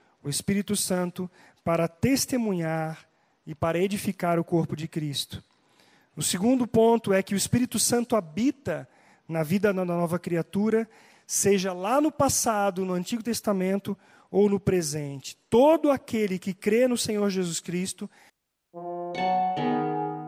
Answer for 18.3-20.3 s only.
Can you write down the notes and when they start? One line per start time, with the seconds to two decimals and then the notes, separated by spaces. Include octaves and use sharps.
18.75 F3
19.15 F#3 F#5 A5
19.57 D#3 B3 G#4